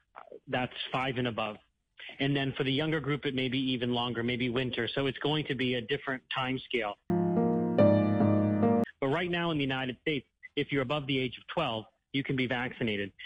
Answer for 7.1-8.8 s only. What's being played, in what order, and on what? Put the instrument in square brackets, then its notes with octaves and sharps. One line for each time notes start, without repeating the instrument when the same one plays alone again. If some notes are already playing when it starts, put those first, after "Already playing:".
Already playing: [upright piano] G#2 F3
A#3
G#2 D5
G#2
A#3